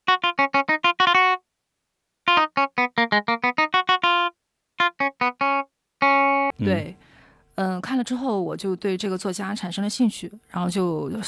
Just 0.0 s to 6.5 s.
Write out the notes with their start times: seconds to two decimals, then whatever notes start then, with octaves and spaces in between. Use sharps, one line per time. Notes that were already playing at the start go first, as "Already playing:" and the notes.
0.08 F#4
0.24 F4
0.39 C#4
0.54 C#4
0.69 D#4
0.84 F4
1.00 F#4
1.07 F4
1.15 F#4
2.28 F4
2.37 D#4
2.57 C#4
2.78 B3
2.98 A#3
3.12 G#3
3.28 A#3
3.44 B3
3.58 D#4
3.74 F#4
3.89 F#4
4.04 F4
4.80 F4
5.00 C#4
5.21 B3
5.41 C#4
6.02 C#4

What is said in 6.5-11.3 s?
嗯、，对，嗯、看了之后我就对这个作家产生了兴趣，然后就